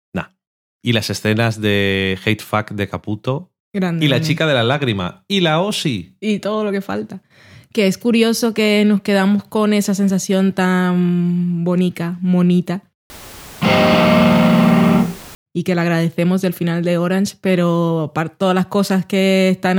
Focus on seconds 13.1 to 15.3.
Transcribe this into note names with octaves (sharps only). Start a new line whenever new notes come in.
F3 G3 A#3 G4 C5 D#5